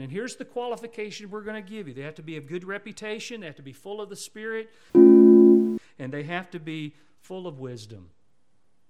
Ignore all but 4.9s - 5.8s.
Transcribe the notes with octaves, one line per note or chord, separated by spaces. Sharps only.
A3 C#4 F4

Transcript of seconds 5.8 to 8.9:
and they have to be full of wisdom.